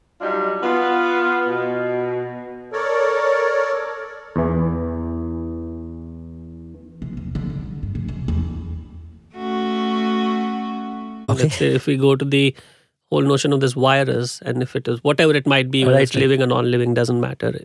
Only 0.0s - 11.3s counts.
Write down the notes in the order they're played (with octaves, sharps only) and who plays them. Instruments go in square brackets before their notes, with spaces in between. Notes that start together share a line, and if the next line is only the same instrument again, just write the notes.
[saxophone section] F#3 G3 D4 D#4 F4
B3 F4
B2
[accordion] A4 A#4 C#5 D5
[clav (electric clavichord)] E2 E3
[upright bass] C3
E2
D3
G3
G2
C3
E1
E2
[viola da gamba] A3 C#4 F#4